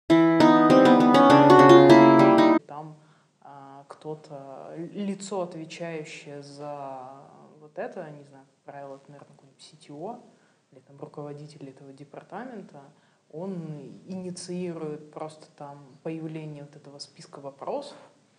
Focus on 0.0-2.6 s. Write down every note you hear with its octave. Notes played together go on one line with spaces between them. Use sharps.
E3 E4
B3 D#4
G3 C4
B3
B3
C#4
C#3 D4
F#4
C#3
F4
A#3 E4
G3
D#4